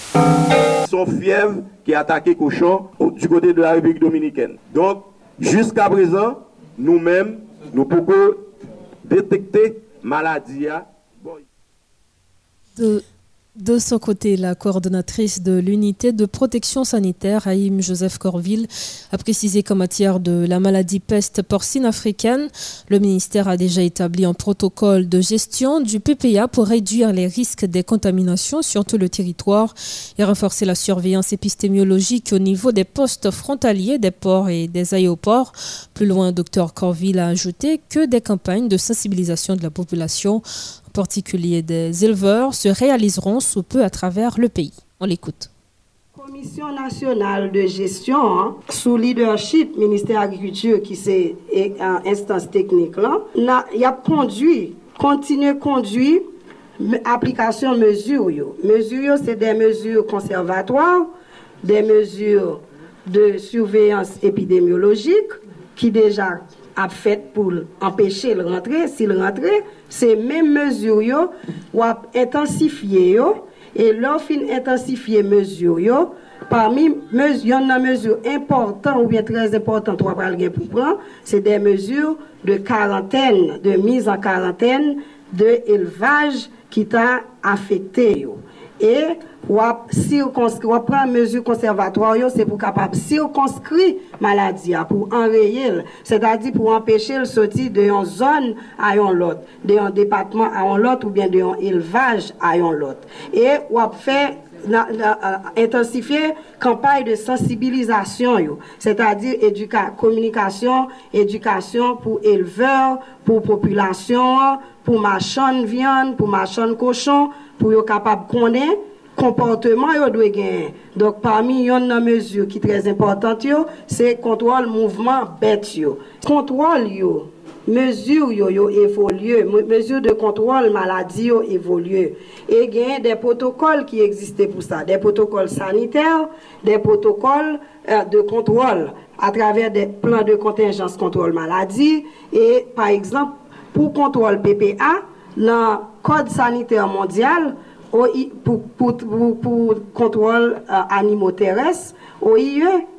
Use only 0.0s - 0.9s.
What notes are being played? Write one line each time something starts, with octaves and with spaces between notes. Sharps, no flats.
D#3 E3 G3 C4 D4 B4
A#4 C5 D5 F5 G5 G#5